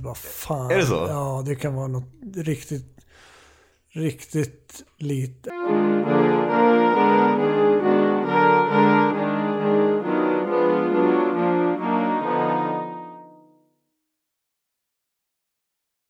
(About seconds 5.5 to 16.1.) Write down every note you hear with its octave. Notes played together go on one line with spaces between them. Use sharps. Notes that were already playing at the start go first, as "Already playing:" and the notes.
Already playing: F4
D#3 G#3 D4
D3 F3 A#3 D4 G#4
F3 A#3 D4 A#4
D3 G#3 B3 D4
D#3 G#3 D4 G#4
D#3 G#3 B3 D4 F#4
D3 F#3 D4 A#4
D3 G#3 D4 A#4
D#3 G#3 D4 G#4
D#3 G#3 D4
D#3 F#3 B3 D4 F4
F3 G#3 B3 D4
F#3 B3 D4
F3 A#3 D4
F#3 A#3 D4 D#4
D3 F3 B3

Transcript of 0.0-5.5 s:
Vad fan. Är det så? Ja, det kan vara något riktigt, riktigt lite.